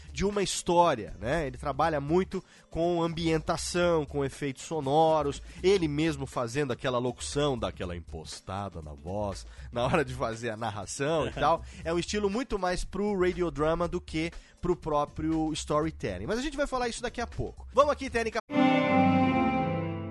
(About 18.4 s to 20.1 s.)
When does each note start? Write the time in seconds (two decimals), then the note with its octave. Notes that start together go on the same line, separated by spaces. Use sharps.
18.50 C3 E3 G#3 C4 D4
18.85 G2 D#3 F#3 B3 C4
19.21 D2 C#3 F3 A#3
19.55 G2 E3 A3